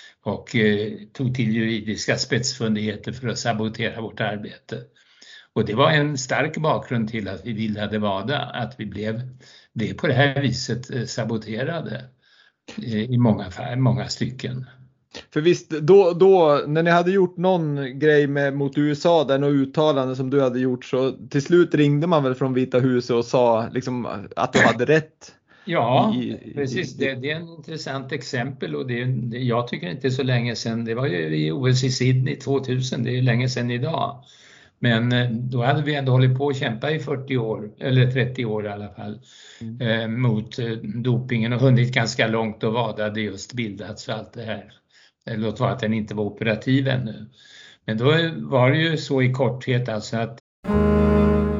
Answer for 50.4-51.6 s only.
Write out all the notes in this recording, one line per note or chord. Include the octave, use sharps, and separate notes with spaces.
D#2 G#3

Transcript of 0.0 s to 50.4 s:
och eh, tog till juridiska spetsfundigheter för att sabotera vårt arbete. Och det var en stark bakgrund till att vi bildade WADA, att vi blev, blev på det här viset eh, saboterade i många, många stycken. För visst, då, då när ni hade gjort någon grej med, mot USA, där något uttalande som du hade gjort, så till slut ringde man väl från Vita huset och sa liksom, att du hade rätt? Ja, i, precis. I, det, det, är ett intressant exempel och det, det, jag tycker inte så länge sedan, det var ju i OS i Sydney 2000, det är länge sedan idag. Men eh, då hade vi ändå hållit på att kämpa i 40 år, eller 30 år i alla fall, mm. eh, mot eh, dopingen och hunnit ganska långt och vad hade just bildats och allt det här. Eh, låt vara att den inte var operativ ännu. Men då var det ju så i korthet alltså att